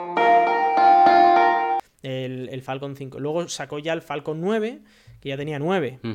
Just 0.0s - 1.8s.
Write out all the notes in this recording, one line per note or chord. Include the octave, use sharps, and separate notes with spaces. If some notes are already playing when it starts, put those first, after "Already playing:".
Already playing: F3
A#4 F5
A#4 G5
F4
F4
A#4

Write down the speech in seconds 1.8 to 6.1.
El, Falcon 5. Luego sacó ya el Falcon 9, que ya tenía 9.